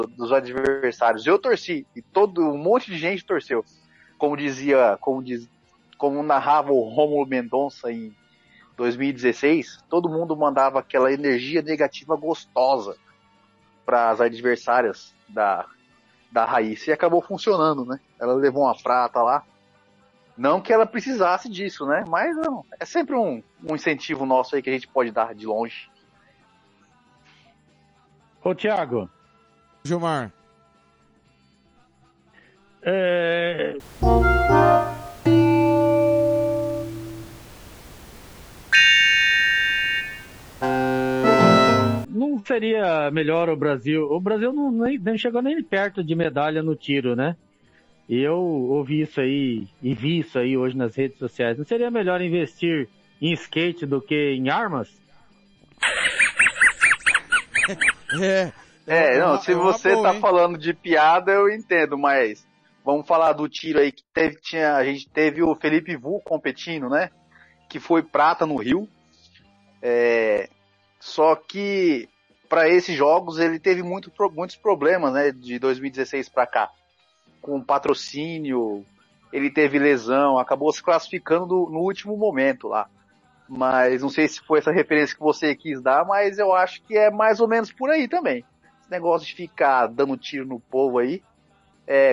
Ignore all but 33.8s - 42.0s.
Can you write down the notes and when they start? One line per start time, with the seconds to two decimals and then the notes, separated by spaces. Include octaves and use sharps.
34.02 B1 A#3 F4 F#4
34.22 F5
34.49 A#2 D4 D#4 F4 G4
35.25 A#2 D4 E4
38.73 G6 A6 A#6 C#7 D#7 F7
40.62 C3 F5 G5
41.24 A#3 D#4 A4 E5
41.39 A#2 F3 A3 D5
41.56 D#5
41.68 G#2 A#3